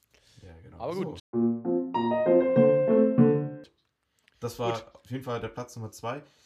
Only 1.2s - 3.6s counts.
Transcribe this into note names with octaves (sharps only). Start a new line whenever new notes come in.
A#2
F3 C4
A#2 A#5
D#5
F3 C4 C5
C5
D3 C5
A3 C4
D3